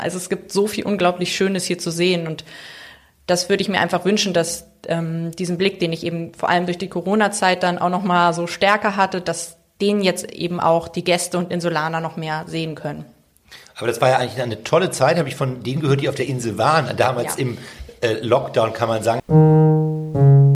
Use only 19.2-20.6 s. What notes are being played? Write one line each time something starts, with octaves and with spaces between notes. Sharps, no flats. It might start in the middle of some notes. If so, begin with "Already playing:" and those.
D#3
C#3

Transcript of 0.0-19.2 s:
Also es gibt so viel unglaublich Schönes hier zu sehen und das würde ich mir einfach wünschen, dass ähm, diesen Blick, den ich eben vor allem durch die Corona-Zeit dann auch noch mal so stärker hatte, dass den jetzt eben auch die Gäste und Insulaner noch mehr sehen können. Aber das war ja eigentlich eine tolle Zeit, habe ich von denen gehört, die auf der Insel waren, damals ja. im äh, Lockdown kann man sagen.